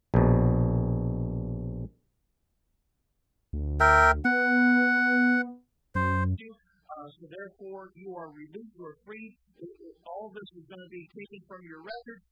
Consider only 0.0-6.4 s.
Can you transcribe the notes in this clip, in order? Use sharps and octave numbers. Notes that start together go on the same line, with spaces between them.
A#1 B2
D2
A#4 E5 G5
B3 F#5
F#2 C5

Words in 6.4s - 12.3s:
you, uh, so therefore you are released, you are free. All this is going to be taken from your record.